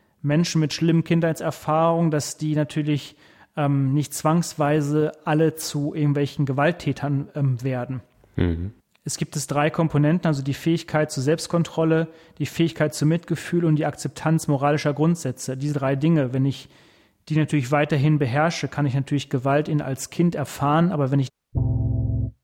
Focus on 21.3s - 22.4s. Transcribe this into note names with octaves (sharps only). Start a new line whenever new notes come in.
E1 C2 A2 C3